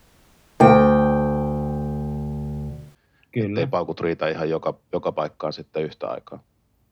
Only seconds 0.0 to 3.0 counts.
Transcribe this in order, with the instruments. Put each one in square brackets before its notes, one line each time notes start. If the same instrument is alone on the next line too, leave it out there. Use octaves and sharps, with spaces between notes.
[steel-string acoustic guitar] D2 G5